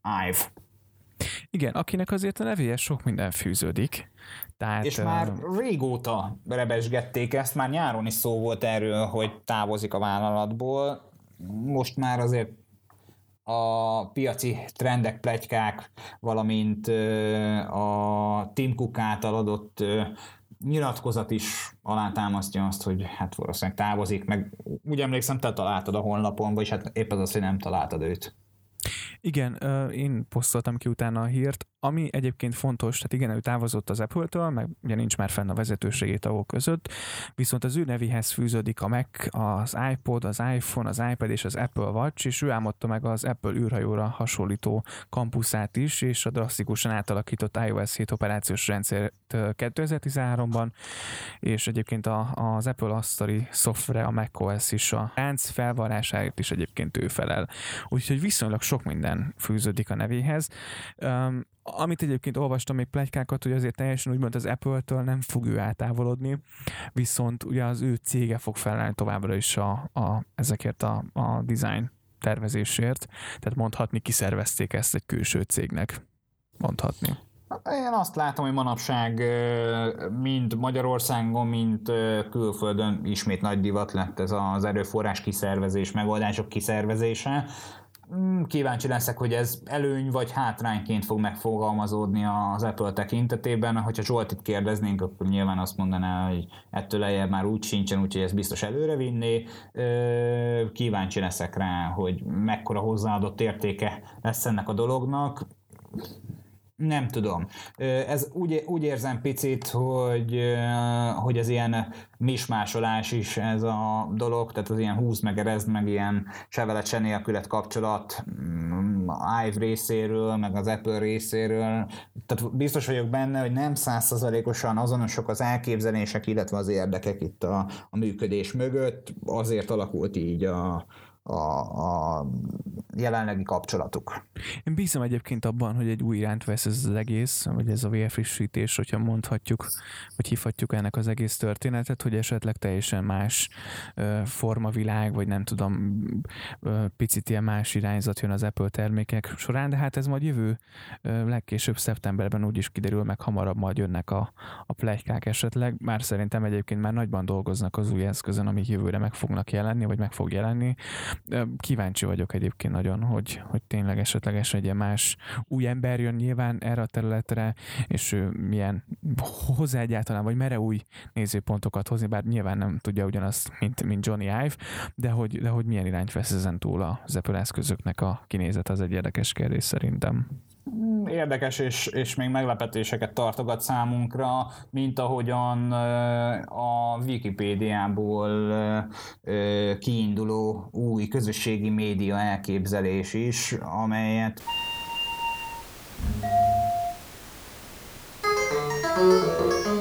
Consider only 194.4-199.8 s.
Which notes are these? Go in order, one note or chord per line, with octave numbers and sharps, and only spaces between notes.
A#5
D2 G#2
F5
G#4
C5
D3
A#5
E4
F#3
A4
E2
A#1
C#5
G#3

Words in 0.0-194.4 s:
Ive. Igen, akinek azért a nevéhez sok minden fűződik. Tehát, és már régóta rebesgették ezt, már nyáron is szó volt erről, hogy távozik a vállalatból. Most már azért a piaci trendek, plegykák, valamint a Tim Cook által adott nyilatkozat is alátámasztja azt, hogy hát valószínűleg távozik, meg úgy emlékszem, te találtad a honlapon, vagy hát épp az az, hogy nem találtad őt. Igen, én posztoltam ki utána a hírt. Ami egyébként fontos, tehát igen, ő távozott az Apple-től, meg ugye nincs már fenn a vezetőségi tagok között, viszont az ő nevéhez fűződik a Mac, az iPod, az iPhone, az iPad és az Apple Watch, és ő álmodta meg az Apple űrhajóra hasonlító kampuszát is, és a drasztikusan átalakított iOS 7 operációs rendszert 2013-ban, és egyébként a, az Apple asztali szoftvere, a macOS is a ránc felvarásáért is egyébként ő felel. Úgyhogy viszonylag sok minden fűződik a nevéhez. Um, amit egyébként olvastam még plegykákat, hogy azért teljesen úgymond az Apple-től nem fog ő eltávolodni, viszont ugye az ő cége fog felállni továbbra is a, a, ezekért a, a design tervezésért, tehát mondhatni kiszervezték ezt egy külső cégnek, mondhatni. Én azt látom, hogy manapság mind Magyarországon, mind külföldön ismét nagy divat lett ez az erőforrás kiszervezés, megoldások kiszervezése. Mm, kíváncsi leszek, hogy ez előny vagy hátrányként fog megfogalmazódni az Apple tekintetében. Hogyha Zsoltit kérdeznénk, akkor nyilván azt mondaná, hogy ettől lejjebb már úgy sincsen, úgyhogy ez biztos előre vinné. Kíváncsi leszek rá, hogy mekkora hozzáadott értéke lesz ennek a dolognak. Nem tudom. Ez úgy, úgy érzem picit, hogy, hogy ez ilyen mismásolás is ez a dolog, tehát az ilyen húz meg erezd, meg ilyen sevelet se nélkület kapcsolat mm, Ive részéről, meg az Apple részéről. Tehát biztos vagyok benne, hogy nem százszerzalékosan azonosok az elképzelések, illetve az érdekek itt a, a működés mögött. Azért alakult így a, a, a jelenlegi kapcsolatuk. Én bízom egyébként abban, hogy egy új iránt vesz ez az egész, vagy ez a vérfrissítés, hogyha mondhatjuk, vagy hívhatjuk ennek az egész történetet, hogy esetleg teljesen más uh, formavilág, vagy nem tudom, uh, picit ilyen más irányzat jön az Apple termékek során, de hát ez majd jövő legkésőbb szeptemberben úgy is kiderül, meg hamarabb majd jönnek a, a plegykák esetleg. Már szerintem egyébként már nagyban dolgoznak az új eszközön, amik jövőre meg fognak jelenni, vagy meg fog jelenni. Kíváncsi vagyok egyébként nagyon, hogy, hogy tényleg esetleges egy más új ember jön nyilván erre a területre, és ő milyen hozzá egyáltalán, vagy mere új nézőpontokat hozni, bár nyilván nem tudja ugyanazt, mint, mint Johnny Ive, de hogy, de hogy milyen irányt vesz ezen túl az Apple eszközöknek a kinézet, az egy érdekes kérdés szerintem. Mm, érdekes és, és még meglepetéseket tartogat számunkra, mint ahogyan a Wikipédiából kiinduló új közösségi média elképzelés is, amelyet